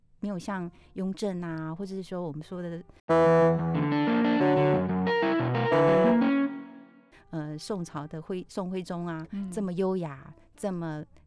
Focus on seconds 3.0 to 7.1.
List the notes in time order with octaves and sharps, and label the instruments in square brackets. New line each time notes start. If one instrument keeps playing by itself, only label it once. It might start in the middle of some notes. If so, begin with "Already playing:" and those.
[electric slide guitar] E2 [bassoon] E3
[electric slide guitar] E2
E2
E2
D3
D4
A#3
D4
[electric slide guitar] D3 [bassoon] F#3
[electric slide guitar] D3
F#2
F#2
A#4
E4
B2
A#4
[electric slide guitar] D3 [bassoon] E3
[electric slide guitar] F#3
A#3
C#4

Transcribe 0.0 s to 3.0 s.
没有像雍正啊，或者是说我们说的